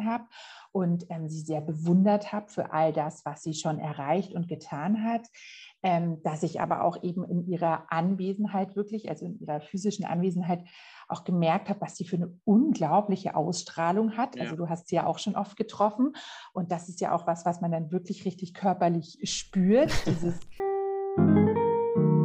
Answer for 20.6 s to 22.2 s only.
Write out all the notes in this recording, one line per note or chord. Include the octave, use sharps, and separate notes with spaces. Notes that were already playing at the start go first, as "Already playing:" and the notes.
Already playing: G4
G2 E3 G#3 C4 F4
D#4
G#4
A4
A#4
D#3 F#3 A3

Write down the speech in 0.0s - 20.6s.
habe und ähm, sie sehr bewundert habe für all das, was sie schon erreicht und getan hat. Ähm, dass ich aber auch eben in ihrer Anwesenheit wirklich, also in ihrer physischen Anwesenheit, auch gemerkt habe, was sie für eine unglaubliche Ausstrahlung hat. Ja. Also du hast sie ja auch schon oft getroffen und das ist ja auch was, was man dann wirklich richtig körperlich spürt, dieses